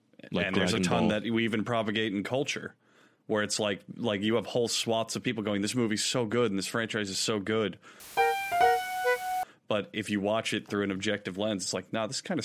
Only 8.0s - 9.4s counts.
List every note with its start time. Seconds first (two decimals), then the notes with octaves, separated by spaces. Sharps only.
8.17 A#4 G5
8.52 F5
8.61 A#4 F#5
9.04 B4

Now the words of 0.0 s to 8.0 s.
Like and there's a ton Ball. that we even propagate in culture where it's like like you have whole swaths of people going this movie's so good and this franchise is so good